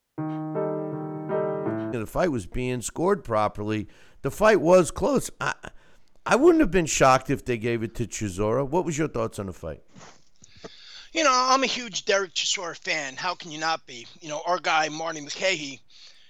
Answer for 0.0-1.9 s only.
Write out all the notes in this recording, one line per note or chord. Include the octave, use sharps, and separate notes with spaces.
D#3
G3 D#4 A4
D#3
G3 D#4 A4
A2